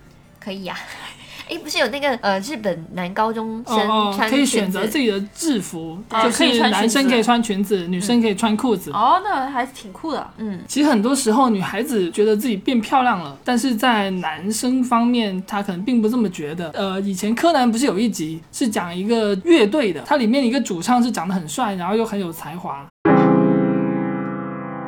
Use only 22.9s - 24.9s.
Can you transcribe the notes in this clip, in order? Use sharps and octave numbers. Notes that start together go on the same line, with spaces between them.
C#3 E3 G3 C4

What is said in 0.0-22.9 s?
可以呀、哎，不是有那个呃日本男高中生可以选择自己的制服，哦就是男生可以穿裙子，女生可以穿裤子。哦，那还挺酷的。嗯，其实很多时候，女孩子觉得自己变漂亮了，但是在男生方面，他可能并不这么觉得。呃，以前柯南不是有一集是讲一个乐队的，它里面一个主唱是长得很帅，然后又很有才华。